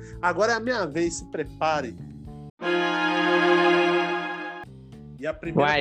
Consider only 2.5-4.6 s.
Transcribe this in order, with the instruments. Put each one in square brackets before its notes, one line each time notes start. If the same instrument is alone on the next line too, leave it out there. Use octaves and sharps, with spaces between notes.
[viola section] F3 D#4 F4 G#5